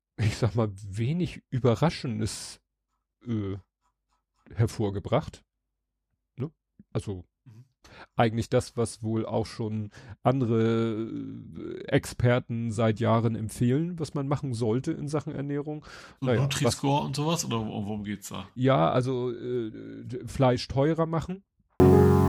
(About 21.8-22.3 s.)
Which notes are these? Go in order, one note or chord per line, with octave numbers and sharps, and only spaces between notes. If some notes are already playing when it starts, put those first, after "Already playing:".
Already playing: F#2 C#3 G#3 F#4
G#4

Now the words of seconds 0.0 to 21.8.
ich sag mal, wenig Überraschendes äh, hervorgebracht. Ne? Also mhm. eigentlich das, was wohl auch schon andere äh, Experten seit Jahren empfehlen, was man machen sollte in Sachen Ernährung. So naja, Nutri-Score und sowas oder worum geht's da? Ja, also äh, Fleisch teurer machen.